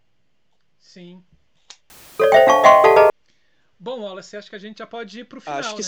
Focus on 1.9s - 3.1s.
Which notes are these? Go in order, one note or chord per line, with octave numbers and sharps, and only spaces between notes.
A4 C#5 D5
C5 E5 G5
D4 F5 A5 C#6
D#5 E5 F#5 G5 C6 C#6
G4 A4 D5 F5 F#5 A5
G#4 B4 D#5 A5 A#5